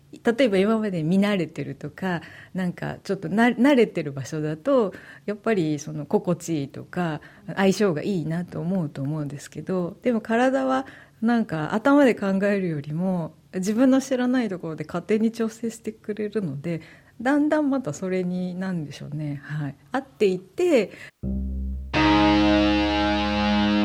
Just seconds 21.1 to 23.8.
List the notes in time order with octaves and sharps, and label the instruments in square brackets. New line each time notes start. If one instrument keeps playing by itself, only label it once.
[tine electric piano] C2
[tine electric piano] C#2 D#4 D#5 [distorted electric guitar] G#2